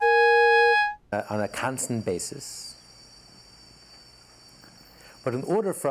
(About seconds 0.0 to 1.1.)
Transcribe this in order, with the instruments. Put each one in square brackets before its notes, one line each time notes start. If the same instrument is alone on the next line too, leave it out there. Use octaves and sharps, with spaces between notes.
[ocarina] A#4 [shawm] G#5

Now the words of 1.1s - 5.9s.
a, on a constant basis. But in order for